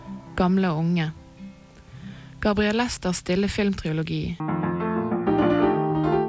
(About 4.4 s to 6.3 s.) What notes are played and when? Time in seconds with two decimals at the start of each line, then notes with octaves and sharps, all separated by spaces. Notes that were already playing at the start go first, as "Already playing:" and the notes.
Already playing: D#3
4.48 F2
4.63 F2
4.80 A3
4.96 A#2
5.11 A#1
5.27 A#1 D#4 G4
5.38 D4 F4
5.42 A#1
5.50 D4 F4
5.58 A3 D#4 G4
5.73 D#3
5.90 D#2
5.95 D#4
6.04 A3 F4
6.12 G4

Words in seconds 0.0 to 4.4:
Gamle og unge. Gabriel Lesters stille filmtriologi